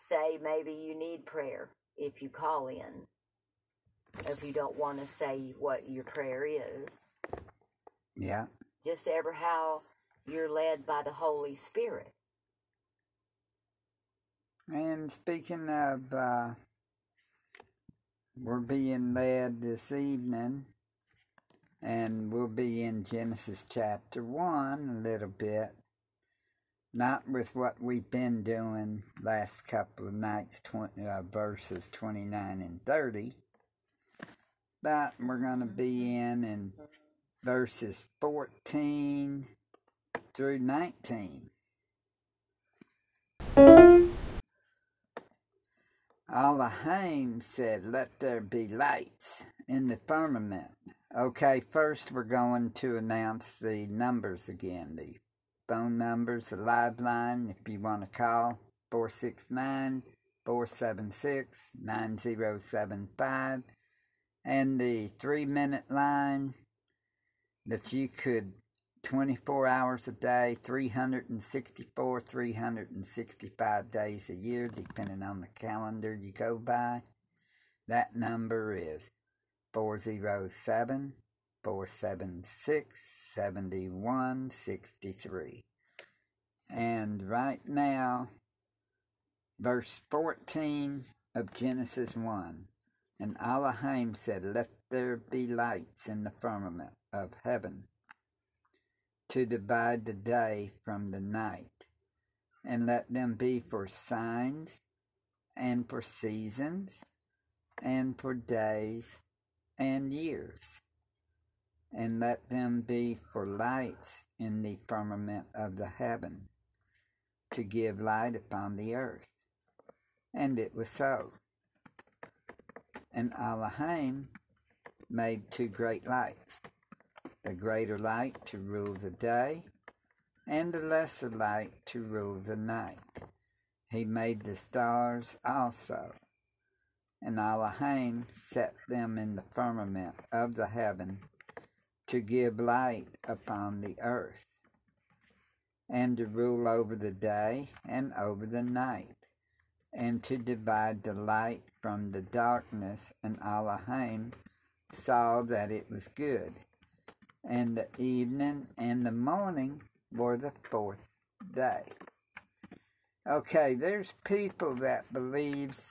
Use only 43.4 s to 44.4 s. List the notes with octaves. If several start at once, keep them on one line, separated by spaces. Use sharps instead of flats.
C#4
E4
F4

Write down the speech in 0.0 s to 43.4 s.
say maybe you need prayer if you call in. If you don't want to say what your prayer is, Yeah. just ever how you're led by the Holy Spirit. And speaking of, uh, we're being led this evening, and we'll be in Genesis chapter 1 a little bit. Not with what we've been doing last couple of nights, 20, uh, verses 29 and 30, but we're going to be in in verses 14 through 19.